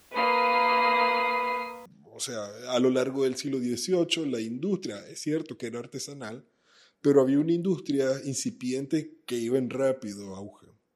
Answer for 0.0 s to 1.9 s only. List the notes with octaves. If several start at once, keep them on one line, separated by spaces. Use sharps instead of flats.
A#3 B4 D#6 C7